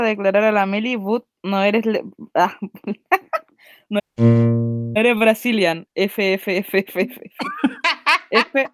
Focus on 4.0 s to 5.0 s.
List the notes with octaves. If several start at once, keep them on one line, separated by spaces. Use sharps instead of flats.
A#2